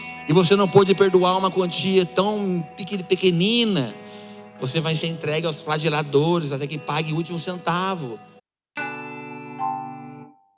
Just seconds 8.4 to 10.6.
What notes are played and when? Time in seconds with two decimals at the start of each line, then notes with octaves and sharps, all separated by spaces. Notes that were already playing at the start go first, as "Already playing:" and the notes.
8.77 B2 D3 D4 G#5 F#6
9.59 G5 A5 C6